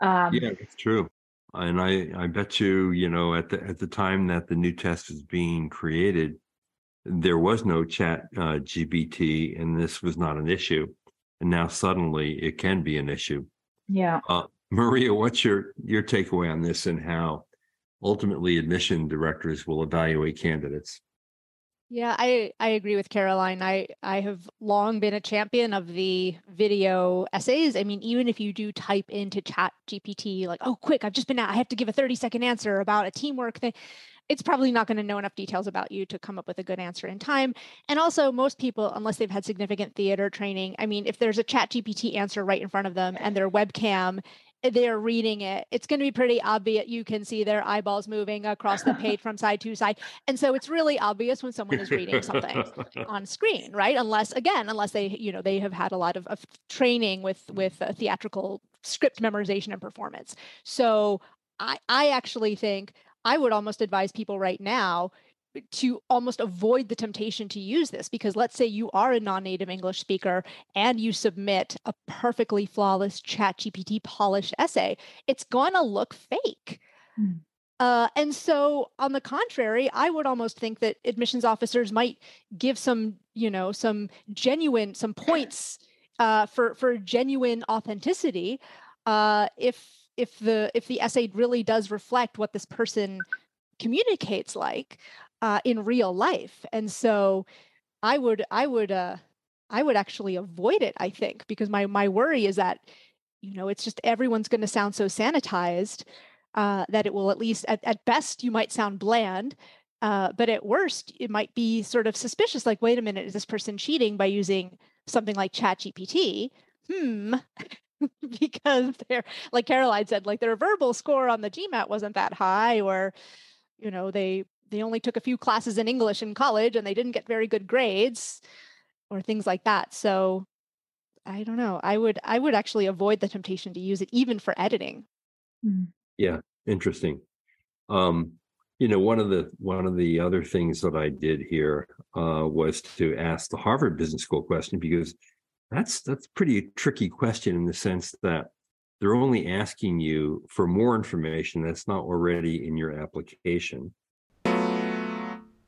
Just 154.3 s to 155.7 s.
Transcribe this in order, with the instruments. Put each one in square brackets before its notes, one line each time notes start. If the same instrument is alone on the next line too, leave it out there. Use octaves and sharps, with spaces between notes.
[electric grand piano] F#3 A3 B3 F4